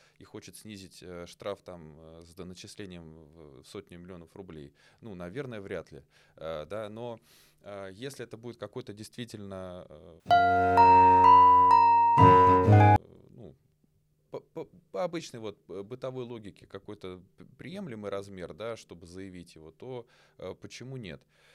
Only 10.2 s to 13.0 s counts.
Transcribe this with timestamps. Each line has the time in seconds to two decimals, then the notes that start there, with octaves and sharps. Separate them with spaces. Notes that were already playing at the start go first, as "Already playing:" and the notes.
10.31 F#2 F5
10.77 A#5
11.24 B5
11.71 A#5
12.18 F#2 B5
12.64 G#2
12.72 F#5
12.80 G#5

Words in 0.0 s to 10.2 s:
и хочет снизить штраф там с доначислением в сотни миллионов рублей, ну, наверное, вряд ли, да, но если это будет какой-то действительно,